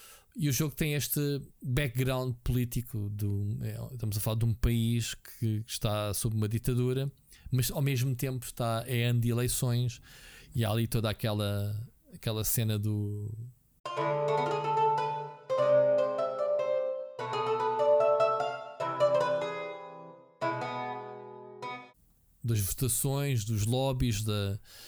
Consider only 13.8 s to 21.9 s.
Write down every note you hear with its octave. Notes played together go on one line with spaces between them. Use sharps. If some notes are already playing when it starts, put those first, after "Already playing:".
F4
D3 G#3 E4
A3
B3
F4
G#4
A4
A4
B4
C5
C3 G#3 D5
C5
E5
D5
C5
B2 A3 B4
G#4
A4
B4
D5
E5
E5
F5
C3 E3 E5
D5
C5
B4
G#4
B2 G#3 E4
B3
B3